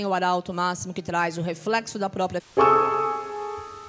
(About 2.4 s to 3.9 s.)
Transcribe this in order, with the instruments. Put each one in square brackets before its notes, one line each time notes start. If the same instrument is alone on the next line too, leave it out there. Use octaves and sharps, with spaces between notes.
[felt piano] G#4 A4 G#5 C#6 D#6 E6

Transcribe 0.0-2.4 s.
o arauto máximo que traz o reflexo da própria